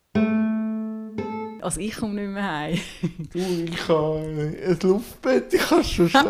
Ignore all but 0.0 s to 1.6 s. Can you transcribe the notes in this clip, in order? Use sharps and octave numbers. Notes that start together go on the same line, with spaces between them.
A3
A4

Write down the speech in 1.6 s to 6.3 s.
Also ich komme nicht mehr heim. du, ich habe ein Luftbett, ich kann schon schnell.